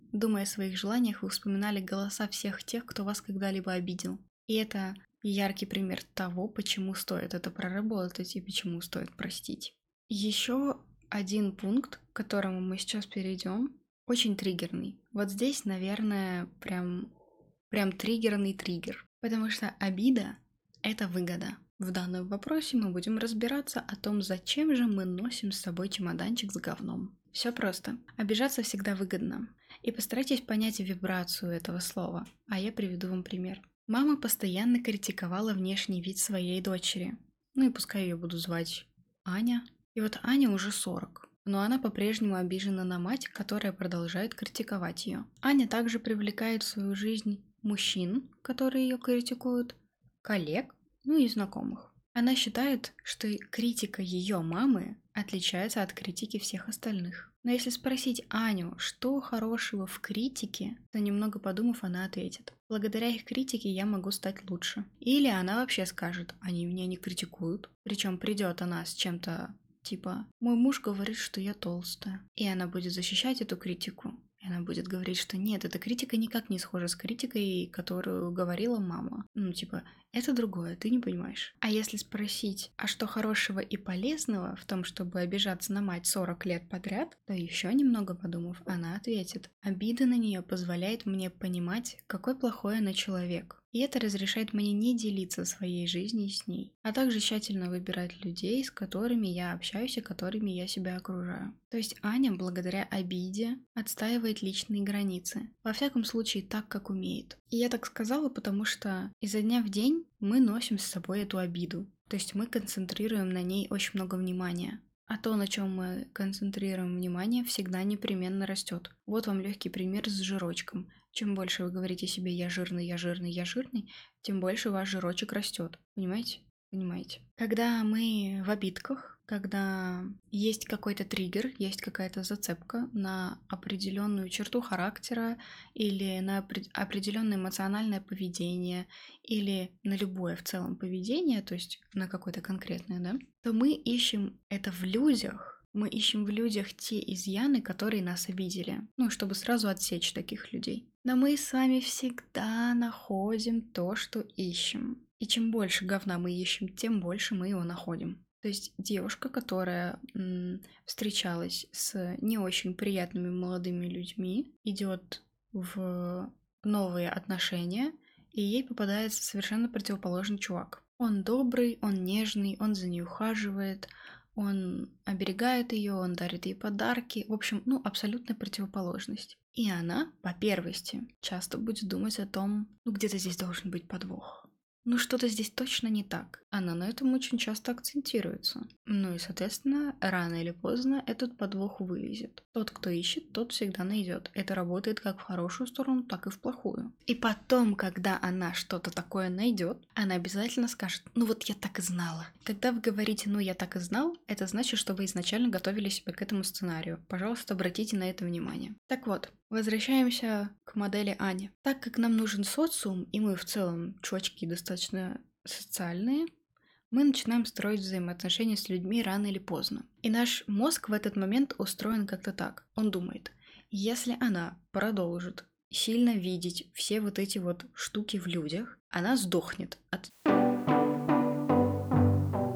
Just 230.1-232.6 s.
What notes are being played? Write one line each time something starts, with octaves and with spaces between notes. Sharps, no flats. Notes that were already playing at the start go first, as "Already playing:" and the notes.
B2 G3 B3 D4
D3 B3 D4
D3 B3 D4
G2 D3 B3
G2 D3 B3
B2 G3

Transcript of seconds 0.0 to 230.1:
думая о своих желаниях, вы вспоминали голоса всех тех, кто вас когда-либо обидел. И это яркий пример того, почему стоит это проработать и почему стоит простить. Еще один пункт, к которому мы сейчас перейдем, очень триггерный. Вот здесь, наверное, прям Прям триггерный триггер. Потому что обида– это выгода. В данном вопросе мы будем разбираться о том, зачем же мы носим с собой чемоданчик с говном. Все просто. Обижаться всегда выгодно. И постарайтесь понять вибрацию этого слова. А я приведу вам пример. Мама постоянно критиковала внешний вид своей дочери. Ну и пускай ее буду звать Аня. И вот Аня уже 40. Но она по-прежнему обижена на мать, которая продолжает критиковать ее. Аня также привлекает в свою жизнь мужчин, которые ее критикуют, коллег, ну и знакомых. Она считает, что критика ее мамы отличается от критики всех остальных. Но если спросить Аню, что хорошего в критике, то немного подумав, она ответит. Благодаря их критике я могу стать лучше. Или она вообще скажет, они меня не критикуют. Причем придет она с чем-то типа «Мой муж говорит, что я толстая». И она будет защищать эту критику. Она будет говорить, что нет, эта критика никак не схожа с критикой, которую говорила мама. Ну, типа, это другое, ты не понимаешь. А если спросить, а что хорошего и полезного в том, чтобы обижаться на мать 40 лет подряд, то еще немного подумав, она ответит, обида на нее позволяет мне понимать, какой плохой она человек. И это разрешает мне не делиться своей жизнью с ней, а также тщательно выбирать людей, с которыми я общаюсь и которыми я себя окружаю. То есть Аня, благодаря обиде, отстаивает личные границы. Во всяком случае, так, как умеет. И я так сказала, потому что изо дня в день мы носим с собой эту обиду. То есть мы концентрируем на ней очень много внимания а то, на чем мы концентрируем внимание, всегда непременно растет. Вот вам легкий пример с жирочком. Чем больше вы говорите себе «я жирный, я жирный, я жирный», тем больше ваш жирочек растет. Понимаете? Понимаете? Когда мы в обидках, когда есть какой-то триггер, есть какая-то зацепка на определенную черту характера или на определенное эмоциональное поведение или на любое в целом поведение, то есть на какое-то конкретное, да, то мы ищем это в людях, мы ищем в людях те изъяны, которые нас обидели, ну, чтобы сразу отсечь таких людей. Но мы с вами всегда находим то, что ищем. И чем больше говна мы ищем, тем больше мы его находим. То есть девушка, которая м, встречалась с не очень приятными молодыми людьми, идет в новые отношения, и ей попадается совершенно противоположный чувак. Он добрый, он нежный, он за ней ухаживает, он оберегает ее, он дарит ей подарки. В общем, ну, абсолютная противоположность. И она, по первости, часто будет думать о том, ну, где-то здесь должен быть подвох. Ну что-то здесь точно не так. Она на этом очень часто акцентируется. Ну и, соответственно, рано или поздно этот подвох вылезет. Тот, кто ищет, тот всегда найдет. Это работает как в хорошую сторону, так и в плохую. И потом, когда она что-то такое найдет, она обязательно скажет, ну вот я так и знала. Когда вы говорите, ну я так и знал, это значит, что вы изначально готовили себя к этому сценарию. Пожалуйста, обратите на это внимание. Так вот, Возвращаемся к модели Ани. Так как нам нужен социум, и мы в целом чувачки достаточно социальные, мы начинаем строить взаимоотношения с людьми рано или поздно. И наш мозг в этот момент устроен как-то так. Он думает, если она продолжит сильно видеть все вот эти вот штуки в людях, она сдохнет от